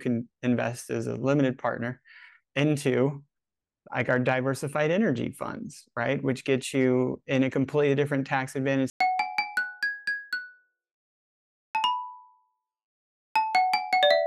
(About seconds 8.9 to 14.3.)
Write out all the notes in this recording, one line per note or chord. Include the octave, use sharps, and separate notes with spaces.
F#5
G#5
G#5
F#6
G#6
G#6
F#6
A5
B5
A5
F#5
G#5
F#5
D5
E5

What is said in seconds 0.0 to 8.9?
can invest as a limited partner into like our diversified energy funds, right? Which gets you in a completely different tax advantage